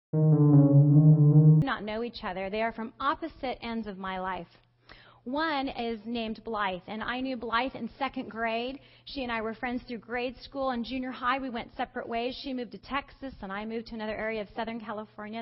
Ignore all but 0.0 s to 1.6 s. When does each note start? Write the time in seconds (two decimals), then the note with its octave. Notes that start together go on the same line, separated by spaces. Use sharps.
0.13 D#3
0.32 D3
0.52 C#3
0.73 D3
0.92 D#3
1.12 D3
1.32 D#3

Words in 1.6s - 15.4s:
not know each other. They are from opposite ends of my life. One is named Blythe, and I knew Blythe in second grade. She and I were friends through grade school and junior high. We went separate ways. She moved to Texas, and I moved to another area of Southern California.